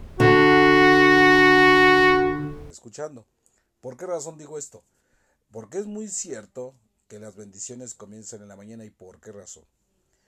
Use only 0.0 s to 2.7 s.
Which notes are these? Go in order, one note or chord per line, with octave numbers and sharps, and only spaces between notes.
D3 F#4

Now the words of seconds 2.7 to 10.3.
escuchando. ¿Por qué razón digo esto? Porque es muy cierto que las bendiciones comienzan en la mañana y por qué razón.